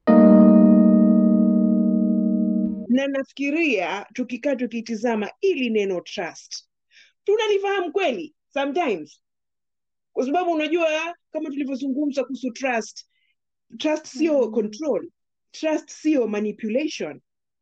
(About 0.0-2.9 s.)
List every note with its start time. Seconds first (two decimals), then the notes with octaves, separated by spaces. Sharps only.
0.07 G3 A3 A#3 D#4 A#4 D#5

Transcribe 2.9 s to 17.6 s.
na nafikiria tukikaa tukitizama ili neno trust tunalifahamu kweli sometimes. Kwa sababu unajua kama tulivyozungumza kuhusu trust trust sio Mm. control. Trust sio manipulation.